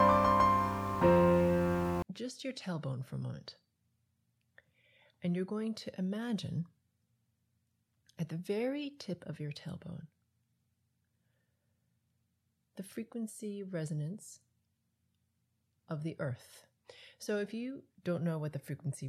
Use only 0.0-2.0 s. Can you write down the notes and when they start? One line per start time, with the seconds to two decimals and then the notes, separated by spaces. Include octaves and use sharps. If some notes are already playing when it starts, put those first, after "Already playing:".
Already playing: G2 G3 C4 D5 C6
0.09 D6
0.24 C6
0.40 C6
1.01 F2 F3 C4 A#5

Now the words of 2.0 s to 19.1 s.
just your tailbone for a moment. And you're going to imagine at the very tip of your tailbone the frequency resonance of the earth. So, if you don't know what the frequency